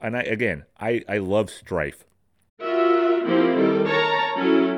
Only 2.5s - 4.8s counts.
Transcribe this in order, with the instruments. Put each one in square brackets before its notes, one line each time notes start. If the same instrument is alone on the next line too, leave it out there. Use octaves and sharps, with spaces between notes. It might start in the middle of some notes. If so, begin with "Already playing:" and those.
[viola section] F4 F#4 A#4 E5
F3 A#3 C4 E4 G4
D#3 G3 A4
A#4 C#5 A5 A#5
F#3 C#4 E4 A4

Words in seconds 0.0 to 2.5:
And I again, I I love strife.